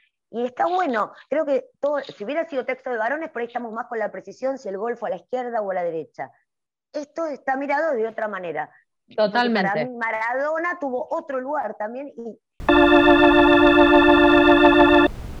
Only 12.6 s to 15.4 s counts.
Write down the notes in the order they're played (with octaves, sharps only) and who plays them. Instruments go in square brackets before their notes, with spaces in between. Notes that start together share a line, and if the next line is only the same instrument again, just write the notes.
[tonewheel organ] D4 F4 A5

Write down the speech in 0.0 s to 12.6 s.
y está bueno. Creo que todo, si hubiera sido texto de varones, por ahí estamos más con la precisión si el golfo a la izquierda o a la derecha. Esto está mirado de otra manera. Totalmente. para mí Maradona tuvo otro lugar también y,